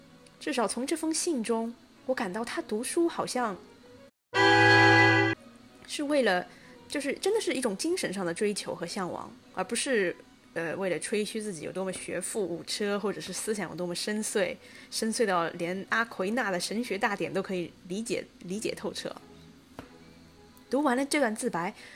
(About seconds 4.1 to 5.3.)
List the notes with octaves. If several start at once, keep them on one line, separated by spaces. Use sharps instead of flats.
A2 G4 B4 G#5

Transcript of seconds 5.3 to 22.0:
是为了。就是真的是一种精神上的追求和向往，而不是呃为了吹嘘自己有多么学富五车，或者是思想有多么深邃，深邃到连阿奎那的神学大典都可以理解理解透彻。读完了这段自白，